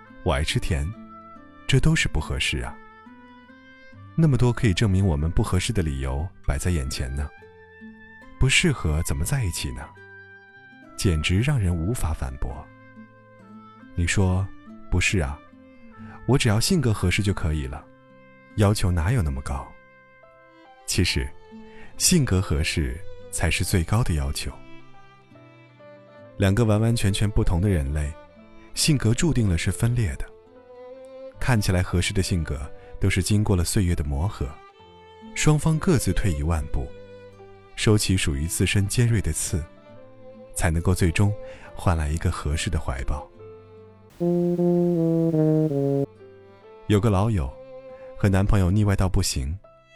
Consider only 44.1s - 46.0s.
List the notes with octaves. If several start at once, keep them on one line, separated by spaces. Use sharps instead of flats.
F3
F3
E3
D#3
C#3